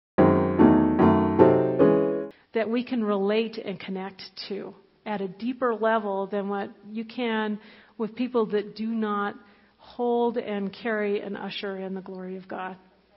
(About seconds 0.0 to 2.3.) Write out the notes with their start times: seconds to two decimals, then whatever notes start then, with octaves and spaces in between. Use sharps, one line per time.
0.18 F#2 D#3 G#3 C4 D#4
0.59 E2 D#3 F#3 A3 D#4
0.99 F#2 D#3 A3
1.39 C3 F#3 C4 D#4 A4
1.79 E3 G#3 C#4 G#4